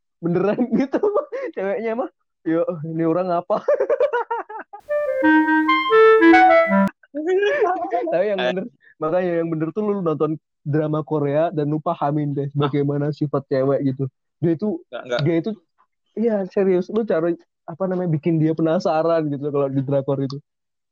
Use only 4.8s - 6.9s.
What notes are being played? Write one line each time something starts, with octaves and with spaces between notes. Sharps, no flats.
D5
C5
D#4
D#4
C6
A4
E4
F#5
E5
G3